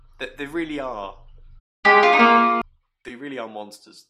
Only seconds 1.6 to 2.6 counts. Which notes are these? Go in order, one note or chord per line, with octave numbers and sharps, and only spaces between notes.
G#3 G4
F4
D#4
A#3 F4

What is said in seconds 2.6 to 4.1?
They really are monsters.